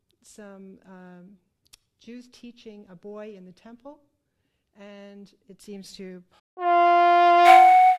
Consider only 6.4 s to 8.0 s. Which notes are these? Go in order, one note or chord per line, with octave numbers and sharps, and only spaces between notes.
F4
F#5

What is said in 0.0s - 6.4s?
some um, Jews teaching a boy in the temple and it seems to